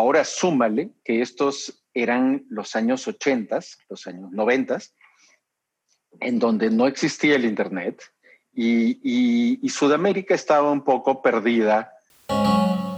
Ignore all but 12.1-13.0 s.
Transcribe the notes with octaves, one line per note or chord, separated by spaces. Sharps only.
G#2 C#4
F#3 C#4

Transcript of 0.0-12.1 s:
Ahora súmale que estos eran los años 80, los años 90, en donde no existía el Internet y, Sudamérica estaba un poco perdida